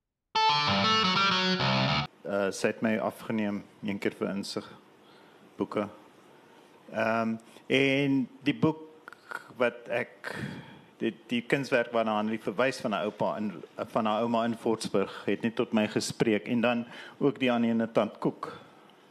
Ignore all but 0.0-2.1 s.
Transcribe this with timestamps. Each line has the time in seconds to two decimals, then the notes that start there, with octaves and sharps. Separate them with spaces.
0.36 A4
0.49 D3
0.67 G2
0.84 A3
1.04 F#3
1.16 G3
1.31 F#3
1.60 C2
1.88 D2